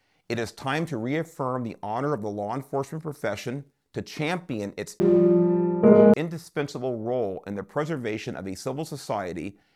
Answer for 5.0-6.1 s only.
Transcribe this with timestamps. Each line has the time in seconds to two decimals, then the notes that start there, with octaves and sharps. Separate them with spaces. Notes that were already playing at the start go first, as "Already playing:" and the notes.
Already playing: F3 G3
5.83 G#3 A#3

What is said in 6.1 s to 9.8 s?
indispensable role in the preservation of a civil society,